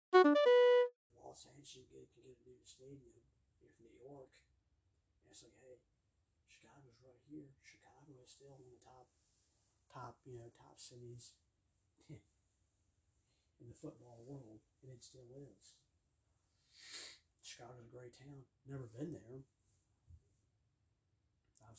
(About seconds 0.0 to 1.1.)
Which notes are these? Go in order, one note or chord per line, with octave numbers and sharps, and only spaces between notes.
F#4
D4
D5
B4